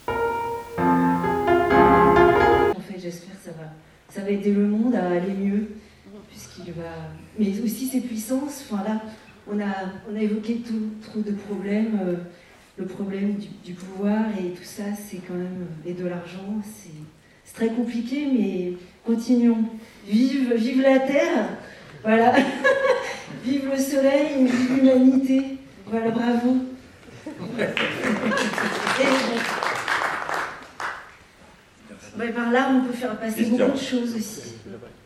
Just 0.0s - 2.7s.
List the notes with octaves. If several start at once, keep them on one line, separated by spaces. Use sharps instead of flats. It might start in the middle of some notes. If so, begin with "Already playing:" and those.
A#4
F2 F3
G#4
F4
C#2 C#3 F3 G#4
G#4
F4
G#4
A#4
G#4
G#4